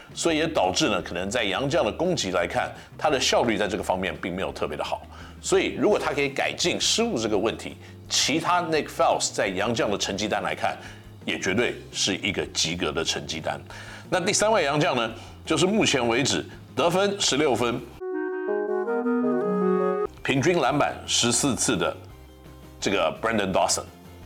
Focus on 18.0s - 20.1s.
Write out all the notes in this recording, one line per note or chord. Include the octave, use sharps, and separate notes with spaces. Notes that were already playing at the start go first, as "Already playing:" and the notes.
Already playing: F#4
D#4
D#4
G#3
G#3 F#4
B3 A#4
B3 A#4
D#3 G#4
F#4
F#3 G#4
F#4
F#3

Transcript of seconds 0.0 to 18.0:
所以也导致呢，可能在洋将的攻击来看，他的效率在这个方面并没有特别的好。所以如果他可以改进失误这个问题，其他 Nick Foles 在洋将的成绩单来看，也绝对是一个及格的成绩单。那第三位洋将呢，就是目前为止得分十六分、